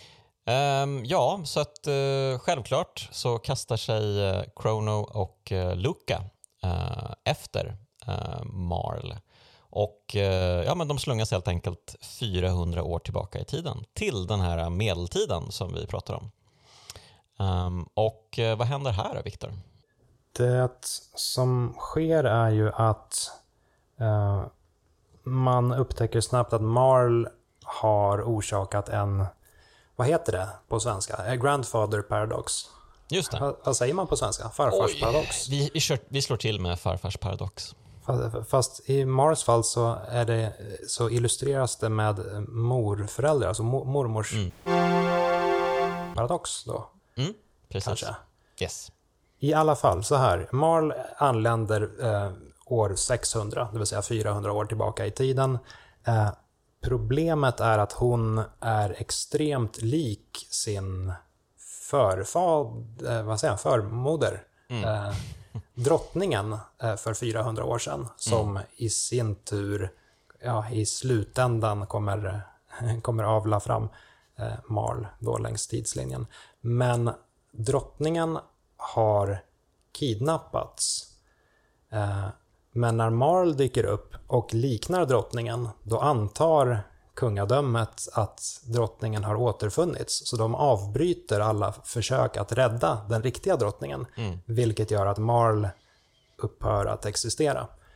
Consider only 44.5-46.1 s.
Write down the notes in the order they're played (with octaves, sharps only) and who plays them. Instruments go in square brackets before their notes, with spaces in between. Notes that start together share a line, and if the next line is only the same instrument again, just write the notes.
[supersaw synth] F3 G4 C5 F5 A5 C#6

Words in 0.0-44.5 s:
Um, ja, så att uh, självklart så kastar sig uh, Chrono och Luca efter Marl. Och ja, men de slungas helt enkelt 400 år tillbaka i tiden till den här medeltiden som vi pratar om. Um, och vad händer här då, Viktor? Det som sker är ju att uh, man upptäcker snabbt att Marl har orsakat en, vad heter det på svenska? A grandfather paradox. Just det. Vad, vad säger man på svenska? Farfars Oj, paradox? Vi, vi, kör, vi slår till med farfars paradox. Fast, i Mars fall så, är det, så illustreras det med morföräldrar, alltså mormors mm.